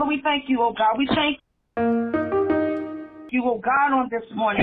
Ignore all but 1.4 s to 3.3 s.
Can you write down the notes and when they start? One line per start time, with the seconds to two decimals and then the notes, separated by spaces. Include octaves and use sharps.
1.77 A#3
2.14 D#4
2.32 G4
2.50 D#4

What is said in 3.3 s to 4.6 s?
you, oh God, on this morning.